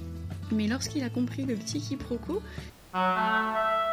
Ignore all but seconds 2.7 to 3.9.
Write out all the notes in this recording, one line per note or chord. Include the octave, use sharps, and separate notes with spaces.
F#3
A3
E5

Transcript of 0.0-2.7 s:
Mais lorsqu'il a compris le petit quiproquo,